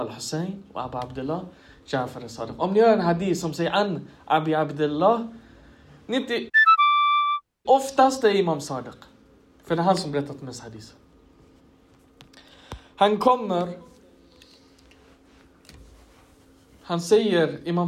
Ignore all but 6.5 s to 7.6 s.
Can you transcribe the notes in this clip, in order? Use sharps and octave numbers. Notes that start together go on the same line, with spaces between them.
A6
E6
D6